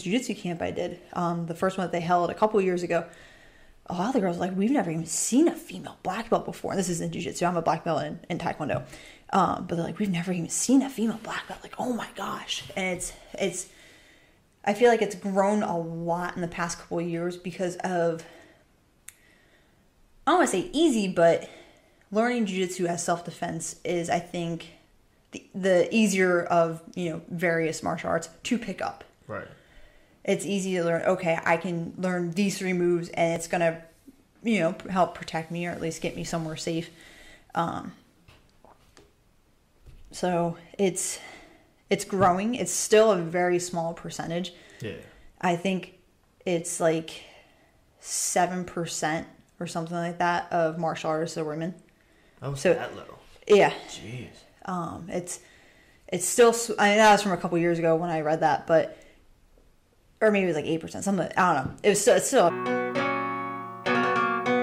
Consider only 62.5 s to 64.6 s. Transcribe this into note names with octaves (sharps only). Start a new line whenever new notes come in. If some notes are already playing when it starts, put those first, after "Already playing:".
Already playing: B2 F#3
B3
A#2 F#3 C#4
A#2 F#3 B3
A#3
B3
A#3
B3